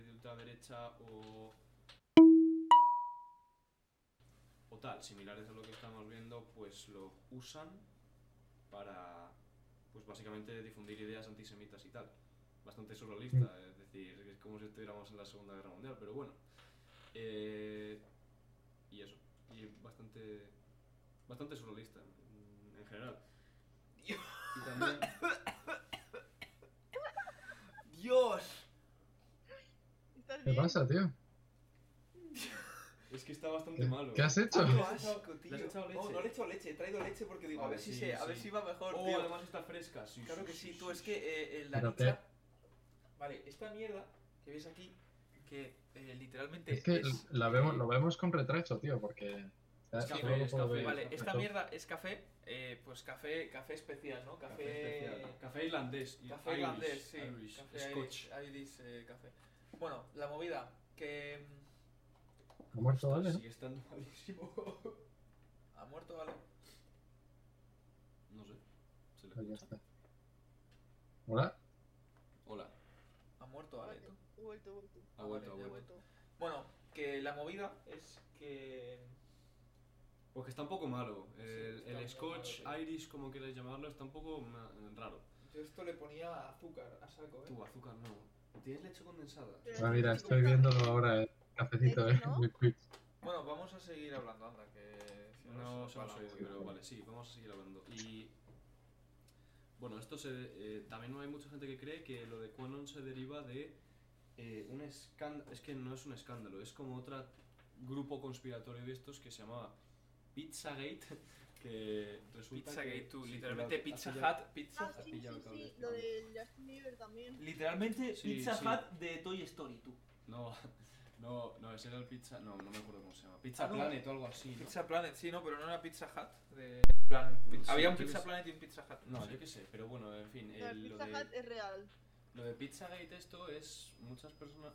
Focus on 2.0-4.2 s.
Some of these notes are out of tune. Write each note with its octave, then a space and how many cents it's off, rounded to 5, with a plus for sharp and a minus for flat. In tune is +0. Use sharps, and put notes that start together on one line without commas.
E4 -35
B5 -35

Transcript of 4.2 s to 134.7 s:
o tal, similares a lo que estamos viendo, pues lo usan para, pues básicamente difundir ideas antisemitas y tal. Bastante surrealista, es decir, es como si estuviéramos en la Segunda Guerra Mundial, pero bueno. Eh, y eso, y bastante, bastante surrealista en, en general. Y también... ¡Dios! ¿Estás ¿Qué pasa, tío? Es que está bastante ¿Qué, malo. qué has hecho? Le has echado No, leche. no le he echado leche, he traído leche porque digo, a ver si, sí, se, a ver si va mejor, Oh, tío. además está fresca, sí. Claro sí, que sí, sí, tú, es que eh, eh, la dicha... Vale, esta mierda que ves aquí, que eh, literalmente Es que es- la vemos, lo vemos con retraso, tío, porque. Es café, es café. Vale, esta mierda es café, eh, pues café, café especial, ¿no? Café, Café, especial. Café irlandés. Café Irish, irlandés, sí. Irish, café Scotch. Irish, Irish, eh, café. Bueno, la movida, que mm, Ha muerto. ¿no? Sigue estando malísimo. ha muerto, ¿vale? No sé. Se le ya escucha. está. Hola. Hola. Ha muerto, ¿vale? tú? He vuelto, he vuelto. Ha vuelto, ha vuelto. Bueno, que la movida es que... Pues que está un poco malo. Sí, El, el Scotch, malo. Irish, como queráis llamarlo, está un poco raro. Yo esto le ponía azúcar a saco, ¿eh? Tú, azúcar no. ¿Tienes leche condensada? Ah, mira, estoy viéndolo ahora, eh. Cafecito, eh. ¿No? Bueno, vamos a seguir hablando, anda, que... si No nos se hemos va la oído, pero vale, sí, vamos a seguir hablando. Y bueno, esto se, eh, también hay mucha gente que cree que lo de Quanon se deriva de eh, un escándalo. Es que no es un escándalo, es como otro grupo conspiratorio de estos que se llamaba Pizzagate, que resulta Pizzagate, que, tú, sí, literalmente Pizza Hut, Pizza Ah, sí, sí, sí, lo de Justin Bieber también. Literalmente Sí, Pizza sí. Hut de Toy Story, tú. No, no, no, ese era el pizza. No, no me acuerdo cómo se llama. Pizza Ah, no. Planet o algo así. ¿no? Pizza Planet, sí, no, pero no era Pizza Hut. De... plan, pi- Sí, Había un Pizza. Planet y un Pizza Hut. No, yo qué sé, pero bueno, en fin. No, el el- lo Pizza de- Hut es real. Lo de Pizzagate esto es muchas personas,